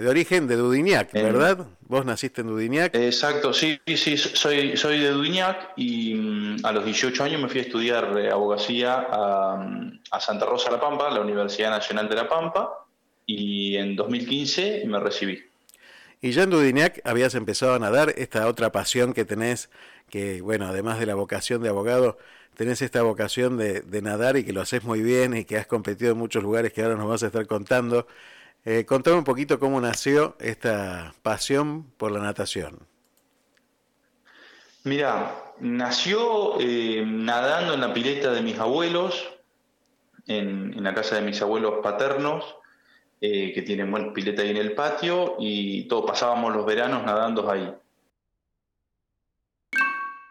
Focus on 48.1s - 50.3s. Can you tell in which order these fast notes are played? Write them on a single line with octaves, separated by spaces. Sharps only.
C#7 G6 E7 C#6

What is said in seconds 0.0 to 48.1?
De origen de Dudignac, En- ¿verdad? Vos naciste en Dudignac. Exacto, sí, sí, sí, soy, soy de Duñac y mm, a los 18 años me fui a estudiar eh, abogacía a, mm, a Santa Rosa, La Pampa, la Universidad Nacional de La Pampa, y en 2015 me recibí. Y ya en Dudignac habías empezado a nadar, esta otra pasión que tenés, que bueno, además de la vocación de abogado, tenés esta vocación de, de nadar y que lo haces muy bien y que has competido en muchos lugares que ahora nos vas a estar contando. Eh, contame un poquito cómo nació esta pasión por la natación. Mira, nació eh, nadando en la pileta de mis abuelos, en la casa de mis abuelos paternos, eh, que tienen pileta ahí en el patio, y todos pasábamos los veranos nadando ahí.